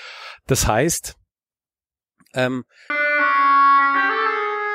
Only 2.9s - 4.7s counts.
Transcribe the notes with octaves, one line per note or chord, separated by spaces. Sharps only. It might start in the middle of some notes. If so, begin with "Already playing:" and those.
Already playing: D4
C#4
C#4
G4
A4
G#4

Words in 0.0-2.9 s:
Das heißt, ähm,